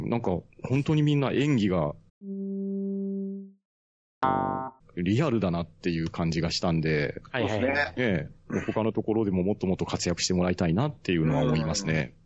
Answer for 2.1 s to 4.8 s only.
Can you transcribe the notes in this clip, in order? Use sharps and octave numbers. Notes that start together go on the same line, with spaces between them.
G3
G1 C3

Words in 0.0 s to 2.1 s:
うん、なんか、本当にみんな演技が